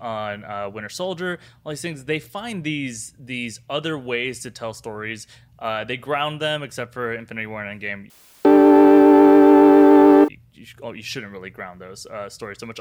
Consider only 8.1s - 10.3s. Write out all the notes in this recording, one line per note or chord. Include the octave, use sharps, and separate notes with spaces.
D4 G4 A4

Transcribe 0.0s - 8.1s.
on uh, Winter Soldier, all these things, they find these these other ways to tell stories uh, they ground them, except for Infinity War and Endgame.